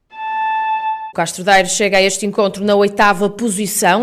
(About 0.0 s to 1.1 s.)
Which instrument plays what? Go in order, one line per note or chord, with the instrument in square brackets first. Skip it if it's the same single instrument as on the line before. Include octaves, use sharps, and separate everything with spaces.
[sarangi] A5